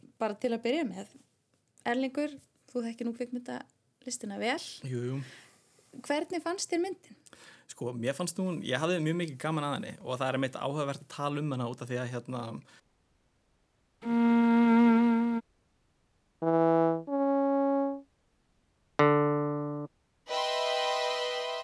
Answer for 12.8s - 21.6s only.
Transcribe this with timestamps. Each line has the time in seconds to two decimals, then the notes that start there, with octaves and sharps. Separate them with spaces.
14.07 A#3
16.43 E3
17.09 C#4
18.99 D3
20.28 B4 D#5 E5 G5 B5 C6